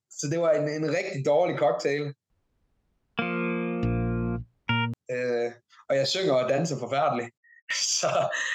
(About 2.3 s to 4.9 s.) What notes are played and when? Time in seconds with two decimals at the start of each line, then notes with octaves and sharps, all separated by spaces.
3.19 F3 A#3
3.83 A#1
4.69 A#2 A#4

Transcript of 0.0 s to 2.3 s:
så det var en, en rigtig dårlig cocktail.